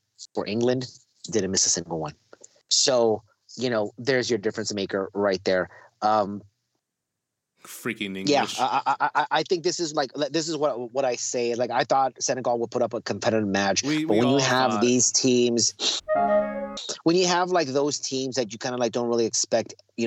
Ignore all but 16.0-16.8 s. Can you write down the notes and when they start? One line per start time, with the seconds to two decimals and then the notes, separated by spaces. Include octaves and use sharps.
16.09 D#5
16.15 G#3 C#4 G#4 F5
16.28 D#5
16.41 C#5
16.55 C#5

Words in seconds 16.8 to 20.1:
when you have like those teams that you kind of like don't really expect, you